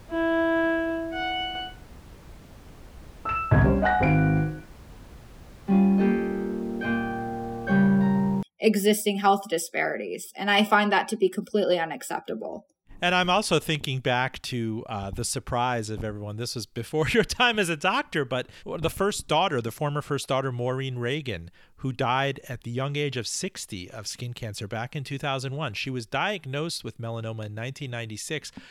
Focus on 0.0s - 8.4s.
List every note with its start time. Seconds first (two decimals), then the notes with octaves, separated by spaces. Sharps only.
0.10 E4
1.13 F#5
3.25 E6 E7
3.51 G1 C2 D#5 G#6
3.63 G3 C#4 C5
3.82 D#5 F#5 G#5 F#6 A#6
4.00 G#1 C4 B4 F5 D7
5.68 G3 C#4 F4
5.98 A#3 G4 A4 D#5
6.81 A#2 D#5 G5
7.67 G2 C#3 G3 C#5 G6
8.01 A#5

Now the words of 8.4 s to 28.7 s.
existing health disparities. And i find that to be completely unacceptable And I'm also thinking back to uh, the surprise of everyone. This was before your time as a doctor, but the first daughter, the former first daughter, Maureen Reagan, who died at the young age of 60 of skin cancer back in 2001. She was diagnosed with melanoma in 1996,